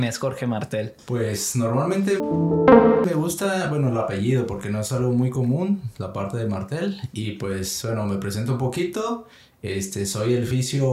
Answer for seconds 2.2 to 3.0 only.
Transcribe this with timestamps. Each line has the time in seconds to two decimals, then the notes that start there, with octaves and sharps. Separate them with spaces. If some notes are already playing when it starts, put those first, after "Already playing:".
Already playing: A3 D4 A4
2.31 E3
2.51 A4
2.68 C4
2.72 A3 A#3